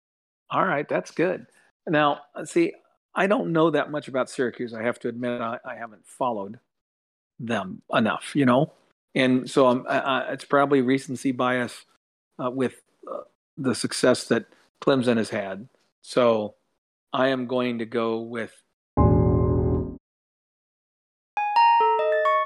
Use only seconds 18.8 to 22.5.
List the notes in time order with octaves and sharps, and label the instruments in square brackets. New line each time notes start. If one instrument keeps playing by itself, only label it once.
[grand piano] E1 A1 D4 G#5 C6
[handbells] G#5
A#5
A4
D#5
A6
C#6